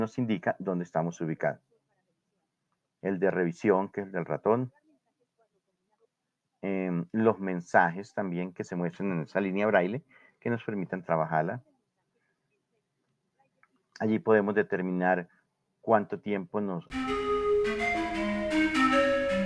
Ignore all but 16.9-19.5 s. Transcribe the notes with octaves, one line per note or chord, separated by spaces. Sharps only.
C4
G#4
A3
F5
E4
G#3
D#4
C4
C#5
G3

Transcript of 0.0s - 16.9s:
nos indica dónde estamos ubicados. El de revisión, que es el del ratón. Em, los mensajes también que se muestran en esa línea braille, que nos permitan trabajarla. Allí podemos determinar cuánto tiempo nos